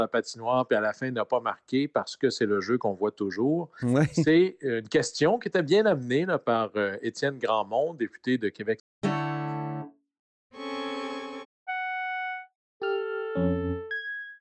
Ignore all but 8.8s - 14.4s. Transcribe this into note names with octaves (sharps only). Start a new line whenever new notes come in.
D3 A3 E4 C#5
C4 C#4 G#4 A4 G#5 C#6
F#5
G4 A4 F6
F2 C#4
G#6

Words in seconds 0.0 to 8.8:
la patinoire puis à la fin n'a pas marqué parce que c'est le jeu qu'on voit toujours. C'est une question qui était bien amenée là, par euh, Étienne Grandmont, député de Québec